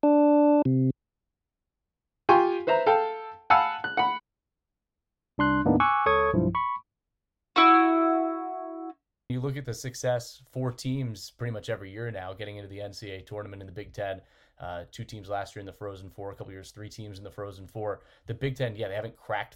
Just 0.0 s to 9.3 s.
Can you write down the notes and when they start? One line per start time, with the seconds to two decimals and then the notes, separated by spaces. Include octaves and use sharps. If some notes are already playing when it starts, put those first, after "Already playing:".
0.03 D4
0.65 C3
2.29 F4 G4 G5 G#5 C6 C#6
2.67 B4 C5 E5 A#5
2.86 A4 F5 G5 A5
3.50 F5 F#5 G#5 A5 B5 E6
3.84 F#6
3.97 F#5 B5
5.38 C2 D4 C6 F#6
5.65 D#2 A2 A#3 B3 D4 D#4
5.80 G#5 C#6 D6 E6 F#6
6.06 C#2 A4 C#5 C#6 D#6 G#6
6.33 B1 G2 F3 E4
6.55 B5 C#6
7.56 E4 F#4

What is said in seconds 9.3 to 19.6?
you look at the success, four teams pretty much every year now getting into the NCAA tournament in the Big Ten, uh, two teams last year in the Frozen Four, a couple years, three teams in the Frozen Four. The Big Ten, yeah, they haven't cracked